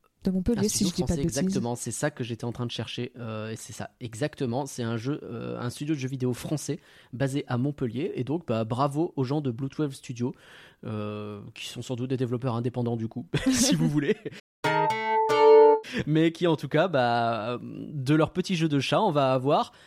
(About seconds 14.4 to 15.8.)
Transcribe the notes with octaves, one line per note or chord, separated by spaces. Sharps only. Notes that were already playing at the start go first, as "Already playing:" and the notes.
D#3 G#4 A#4 A5
A3
D4 A4 A#4